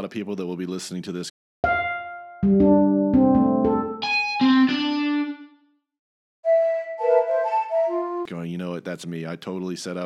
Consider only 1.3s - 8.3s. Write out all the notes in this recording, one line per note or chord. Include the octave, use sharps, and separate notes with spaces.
F5
G3
D4
C4
A3
A4
G#5
C4
D4
E5
A#4 B4 E5 A5
C5 E5
A5
E5 A#5
F4